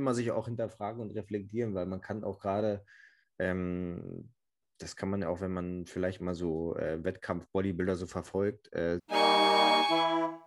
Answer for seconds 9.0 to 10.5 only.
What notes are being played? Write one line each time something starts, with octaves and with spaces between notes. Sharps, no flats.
G3 A#3 D#4 G#5 C#6
E3 E4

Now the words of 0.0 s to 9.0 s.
immer sich auch hinterfragen und reflektieren, weil man kann auch gerade, ähm, das kann man ja auch, wenn man vielleicht mal so äh, Wettkampf-Bodybuilder so verfolgt, äh,